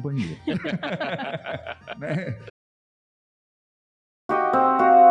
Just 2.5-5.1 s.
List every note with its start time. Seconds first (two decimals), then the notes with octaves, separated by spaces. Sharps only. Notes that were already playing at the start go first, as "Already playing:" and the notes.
4.29 F#4 G4 D#5
4.53 C4
4.79 F#4 D#5 F5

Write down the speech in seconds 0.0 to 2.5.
banheiro. né?